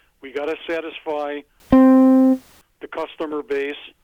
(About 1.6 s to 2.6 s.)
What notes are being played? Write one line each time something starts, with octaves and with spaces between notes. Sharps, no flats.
C4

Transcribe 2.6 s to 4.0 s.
the customer base,